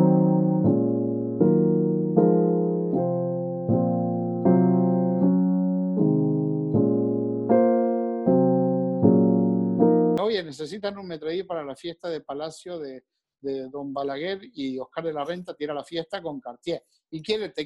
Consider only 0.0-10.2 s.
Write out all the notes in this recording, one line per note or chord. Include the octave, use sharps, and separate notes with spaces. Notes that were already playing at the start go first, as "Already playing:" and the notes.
Already playing: D#3 F#3 C4 D#4
A#2 G#3 C#4
D#3 F#3 A#3 F4 A#4
F3 G#3 D#4 A#4
C3 F3 C4 F4 C5
A#2 F3 C4 F4
C3 F#3 C4 F4 C5
F#3 C#4 F#4
C3 D#3 G#3
A#2 G#3 C#4
A#3 F4 C5
C3 F#3 C4 F#4
A#2 F#3 A#3 C#4 G#4
F3 A#3 D#4 A#4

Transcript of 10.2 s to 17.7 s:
oye, necesitan un metraí para la fiesta de Palacio de, de Don Balaguer y Oscar de la Renta tira la fiesta con Cartier. Y quiere, te